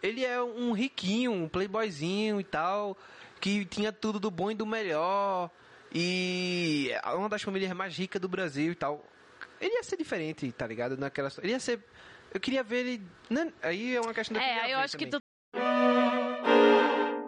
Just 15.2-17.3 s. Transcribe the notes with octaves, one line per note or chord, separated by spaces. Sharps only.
B3 D5 D#5
A#3 B3 D4 G#4 A#4 C5